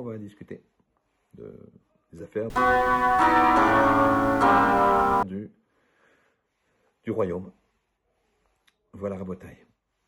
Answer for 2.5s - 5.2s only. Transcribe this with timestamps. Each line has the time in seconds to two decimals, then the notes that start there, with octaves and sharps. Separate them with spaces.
2.56 B3 F#4
3.19 D#4 E4 D5 A#5
3.56 A2 C#3 D4 D6
4.41 G3 A#3 C4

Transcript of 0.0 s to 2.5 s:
on va discuter de, des affaires